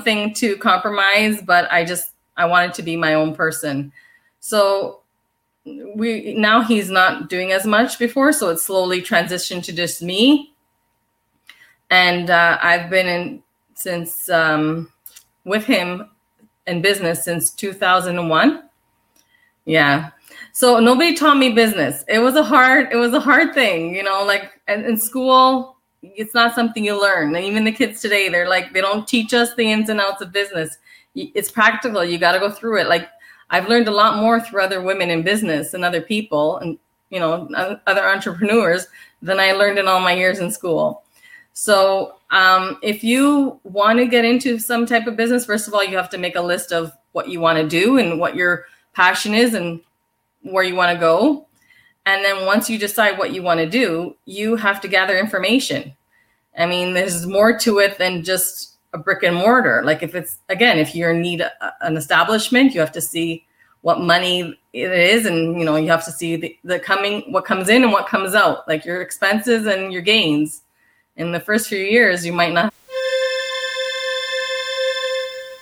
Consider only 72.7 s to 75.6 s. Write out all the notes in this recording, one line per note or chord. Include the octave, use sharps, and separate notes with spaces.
C5 A6